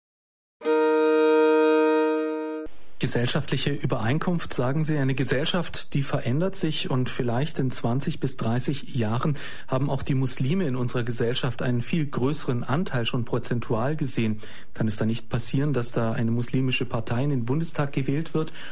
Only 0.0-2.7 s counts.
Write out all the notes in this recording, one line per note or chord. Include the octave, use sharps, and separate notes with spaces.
D#4 A#4